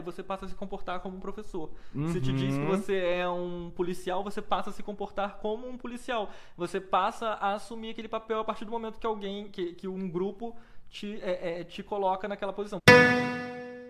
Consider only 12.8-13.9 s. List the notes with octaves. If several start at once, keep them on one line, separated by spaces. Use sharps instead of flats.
B3